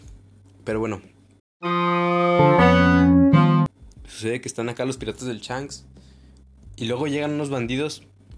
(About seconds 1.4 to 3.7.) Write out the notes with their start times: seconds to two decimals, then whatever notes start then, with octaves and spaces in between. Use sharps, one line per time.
1.63 F3 D#6
2.39 D3 A4
2.58 F2 B3 C#4
3.33 D#3 F3 G3 B3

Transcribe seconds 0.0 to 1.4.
Pero bueno,